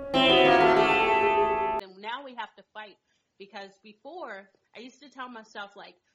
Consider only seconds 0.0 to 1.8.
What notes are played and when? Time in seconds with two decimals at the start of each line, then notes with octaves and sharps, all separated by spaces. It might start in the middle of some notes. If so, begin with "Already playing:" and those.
Already playing: C#4
0.14 C4 E4
0.29 B3 F#4
0.45 A#3 F4
0.60 A3 F#4
0.76 A3 G#4
0.91 G4
1.00 A4
1.07 G#4
1.23 G#4
1.38 G#4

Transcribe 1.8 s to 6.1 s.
And now we have to fight because before I used to tell myself like,